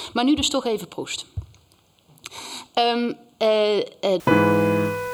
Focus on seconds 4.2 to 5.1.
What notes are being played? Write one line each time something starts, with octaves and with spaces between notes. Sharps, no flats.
G#2 E3 B4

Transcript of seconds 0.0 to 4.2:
Maar nu dus toch even Proest. Um, uh,